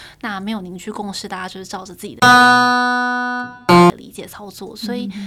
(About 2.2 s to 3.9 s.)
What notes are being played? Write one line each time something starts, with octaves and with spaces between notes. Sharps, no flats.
B3
F3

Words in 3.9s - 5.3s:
的理解操作，所以